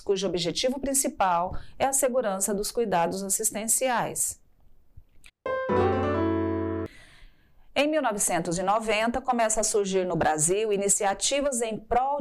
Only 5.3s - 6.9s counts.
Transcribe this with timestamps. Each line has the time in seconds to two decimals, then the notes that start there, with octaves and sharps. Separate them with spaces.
5.46 C5
5.69 F#2 F#3 A3 B4
5.76 F#4
5.80 G4
5.92 C4
6.03 D4
6.14 E4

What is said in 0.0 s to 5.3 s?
cujo objetivo principal é a segurança dos cuidados assistenciais.